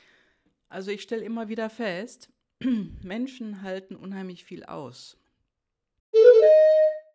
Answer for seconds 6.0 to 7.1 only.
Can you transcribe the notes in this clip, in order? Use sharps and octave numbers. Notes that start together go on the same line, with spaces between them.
A4
B4
A4
D#5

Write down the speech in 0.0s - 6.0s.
Also ich stelle immer wieder fest, Menschen halten unheimlich viel aus